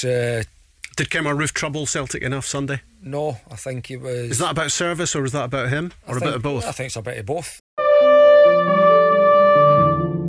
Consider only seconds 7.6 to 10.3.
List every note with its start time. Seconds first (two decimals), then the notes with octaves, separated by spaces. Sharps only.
7.78 C5 D5
8.01 C4
8.23 C5
8.45 F3
8.67 G3 D5
8.89 A4
9.11 G3 D5
9.33 G3
9.55 D3
9.78 E2
10.00 F3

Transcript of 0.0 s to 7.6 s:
Uh, did Kemar Roofe trouble Celtic enough Sunday? No, I think he was. Is that about service or is that about him or I a think, bit of both? I think it's a bit of both.